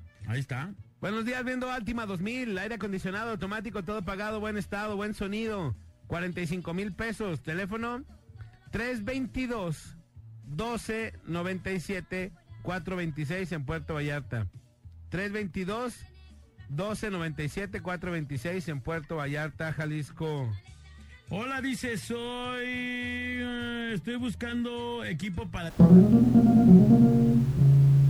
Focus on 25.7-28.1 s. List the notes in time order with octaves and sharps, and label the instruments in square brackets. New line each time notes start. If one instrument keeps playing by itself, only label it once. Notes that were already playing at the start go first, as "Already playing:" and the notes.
[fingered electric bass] E2 B2 E3
F#3
G#3
A#3
B3
A#3
A#3
A#3
C#2 B2 F#3
G#3
A#3
A#3
E2 C#3